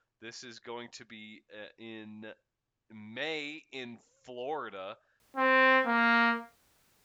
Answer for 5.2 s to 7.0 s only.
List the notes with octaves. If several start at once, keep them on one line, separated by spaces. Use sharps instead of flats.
C4
A#3